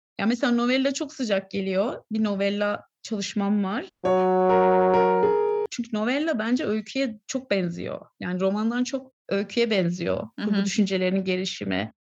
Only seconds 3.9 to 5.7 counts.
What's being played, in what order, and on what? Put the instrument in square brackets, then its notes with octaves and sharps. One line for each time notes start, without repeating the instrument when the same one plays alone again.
[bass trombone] F#3 [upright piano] C#5
[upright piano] A#4
A#4
G#4